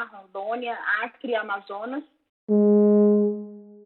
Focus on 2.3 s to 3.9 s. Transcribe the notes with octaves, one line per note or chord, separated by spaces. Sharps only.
G#3